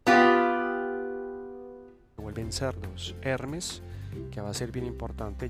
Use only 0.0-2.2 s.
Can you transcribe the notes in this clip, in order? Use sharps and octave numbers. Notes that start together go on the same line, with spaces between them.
B3 F4 G4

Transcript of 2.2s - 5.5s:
vuelven cerdos. Hermes, que va a ser bien importante,